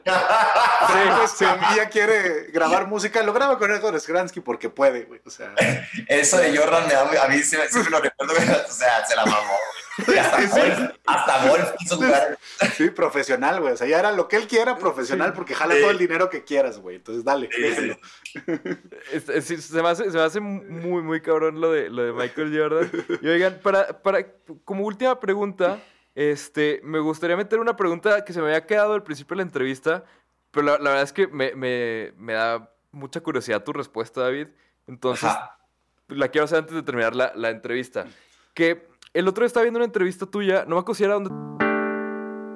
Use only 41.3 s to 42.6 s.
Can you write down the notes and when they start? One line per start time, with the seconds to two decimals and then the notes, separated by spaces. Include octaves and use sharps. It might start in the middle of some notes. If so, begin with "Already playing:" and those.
Already playing: D3 A3
41.60 A3 D4 G4